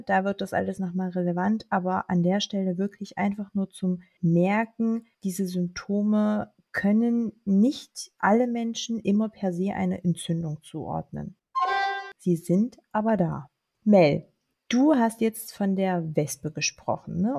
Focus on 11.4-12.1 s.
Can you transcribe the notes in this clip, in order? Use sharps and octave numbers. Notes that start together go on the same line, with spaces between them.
C6
F#5
G4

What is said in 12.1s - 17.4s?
Sie sind aber da. Mel, du hast jetzt von der Wespe gesprochen ne?